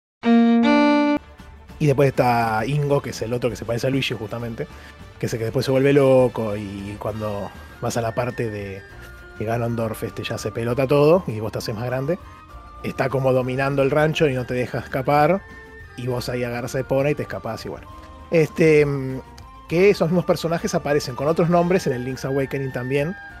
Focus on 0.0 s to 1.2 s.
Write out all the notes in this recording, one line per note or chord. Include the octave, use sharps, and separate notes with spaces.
A#3
D4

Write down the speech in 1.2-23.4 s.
y después está Ingo, que es el otro que se parece a Luigi justamente, que sé que después se vuelve loco y cuando vas a la parte de que Ganondorf este, ya se pelota todo y vos te haces más grande, está como dominando el rancho y no te deja escapar y vos ahí agarras a pone y te escapás y bueno. Este, que esos mismos personajes aparecen con otros nombres en el Link's Awakening también,